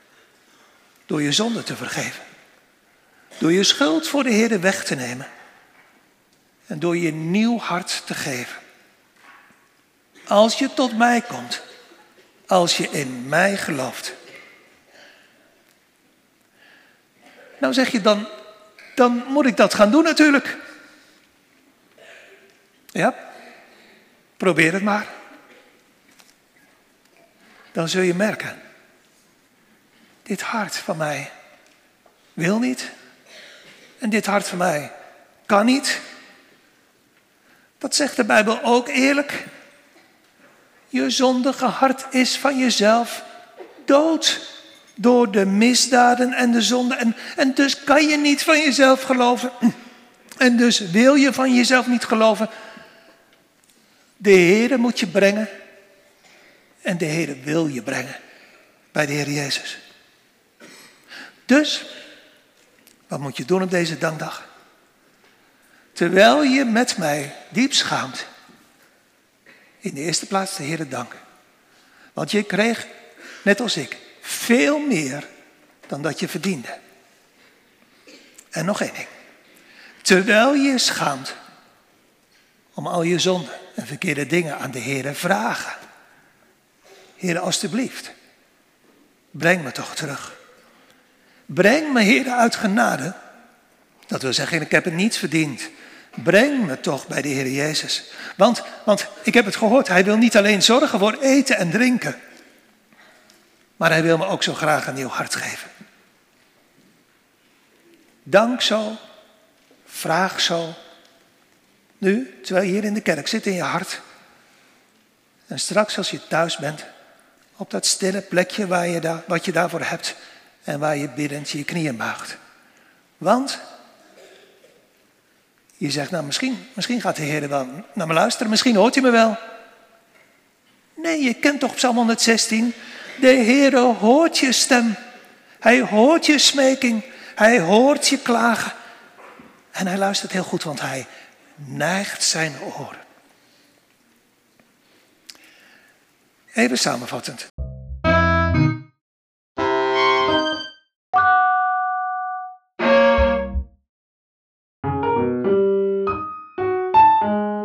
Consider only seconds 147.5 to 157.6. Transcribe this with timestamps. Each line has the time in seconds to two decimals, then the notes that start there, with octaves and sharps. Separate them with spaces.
147.58 C2
148.04 F2 C4 E4 D#5
148.54 B2 D3 D#4
149.58 C3 E4
149.93 C6 C#6
150.28 D#4 G6
151.14 F#5 D6 F#6
152.79 A#3 C#5
153.18 C2
154.84 C#3
155.03 A#4
155.16 B2
155.44 G3
156.07 D#6
156.58 F#4
156.94 A5
157.21 G#3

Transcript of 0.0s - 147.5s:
Door je zonde te vergeven. Door je schuld voor de Heer weg te nemen. En door je nieuw hart te geven. Als je tot mij komt. Als je in mij gelooft. Nou zeg je dan, dan moet ik dat gaan doen natuurlijk. Ja, probeer het maar. Dan zul je merken, dit hart van mij wil niet. En dit hart van mij kan niet. Dat zegt de Bijbel ook eerlijk. Je zondige hart is van jezelf dood door de misdaden en de zonde. En, en dus kan je niet van jezelf geloven. En dus wil je van jezelf niet geloven. De Heer moet je brengen. En de Heer wil je brengen bij de Heer Jezus. Dus, wat moet je doen op deze dankdag? Terwijl je met mij diep schaamt, in de eerste plaats de Heer danken. Want je kreeg, net als ik, veel meer dan dat je verdiende. En nog één ding. Terwijl je je schaamt om al je zonden en verkeerde dingen aan de Heer vragen. Heer, alstublieft, breng me toch terug. Breng me, Heer, uit genade. Dat wil zeggen, ik heb het niet verdiend. Breng me toch bij de Heer Jezus. Want, want ik heb het gehoord, Hij wil niet alleen zorgen voor eten en drinken. Maar Hij wil me ook zo graag een nieuw hart geven. Dank zo, vraag zo. Nu, terwijl je hier in de kerk zit in je hart. En straks als je thuis bent, op dat stille plekje waar je daar, wat je daarvoor hebt en waar je biddend je knieën buigt. Want je zegt, nou misschien, misschien gaat de Heer wel naar me luisteren, misschien hoort hij me wel. Nee, je kent toch Psalm 116? De Heer hoort je stem. Hij hoort je smeking. Hij hoort je klagen. En hij luistert heel goed, want hij neigt zijn oren. Even samenvattend.